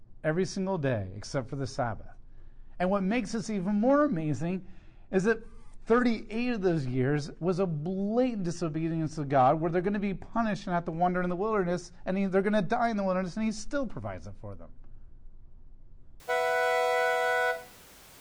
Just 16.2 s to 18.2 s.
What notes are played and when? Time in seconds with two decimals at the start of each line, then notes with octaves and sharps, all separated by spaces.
16.29 B4 E5 F#5